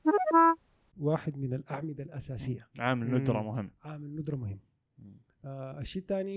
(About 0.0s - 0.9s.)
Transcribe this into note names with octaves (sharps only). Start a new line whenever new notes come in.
D#4
G#4
F#5
D#5
E4